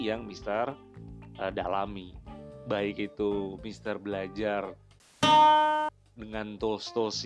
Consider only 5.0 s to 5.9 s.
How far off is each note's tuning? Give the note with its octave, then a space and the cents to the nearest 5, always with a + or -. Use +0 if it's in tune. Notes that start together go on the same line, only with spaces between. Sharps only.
D#4 -35